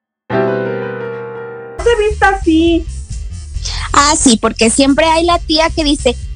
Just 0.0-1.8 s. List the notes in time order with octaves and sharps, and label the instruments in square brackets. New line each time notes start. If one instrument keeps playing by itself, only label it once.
[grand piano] B2 G3 C4 E4 G4 [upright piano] C5
[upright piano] B4
A#4
B4
A#4
A#4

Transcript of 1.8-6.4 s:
se vista así. Ah, sí, porque siempre hay la tía que dice,